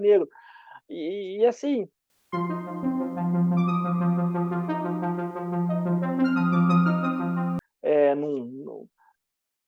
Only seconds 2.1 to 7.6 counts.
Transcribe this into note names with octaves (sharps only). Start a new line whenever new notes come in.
F3 C6
D#4
F3
C4
F3
F3
F3
F3
D6
F3 D#6
F3
F3
F3
F3
F3
D#4
F3
F3
F3
F3
F3
D#4
F3
C4
C4
F6
F3 D#6
F3 D6
F3 D#6
D#4 F6
C4 D#6
F3
C4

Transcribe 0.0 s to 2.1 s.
negro. E, e, assim,